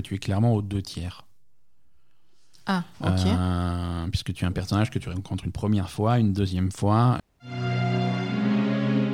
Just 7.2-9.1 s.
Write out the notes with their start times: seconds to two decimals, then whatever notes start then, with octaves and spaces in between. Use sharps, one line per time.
7.39 F#2 B2 F5
8.20 C3 G#3 C#4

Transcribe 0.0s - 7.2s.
tu es clairement aux deux tiers. Ah, ok. Euh, puisque tu es un personnage que tu rencontres une première fois, une deuxième fois,